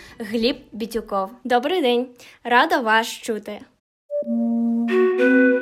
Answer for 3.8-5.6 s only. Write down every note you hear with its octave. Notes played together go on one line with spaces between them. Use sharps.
D5
A#3
F#4
C4 B4